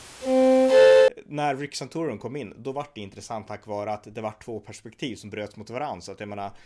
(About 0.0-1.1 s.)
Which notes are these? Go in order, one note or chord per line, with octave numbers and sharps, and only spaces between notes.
C4
A4 C5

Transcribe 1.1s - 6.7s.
när Rick Santorum kom in, då var det intressant tack vare att det var två perspektiv som bröts mot varandra. Så att jag menar,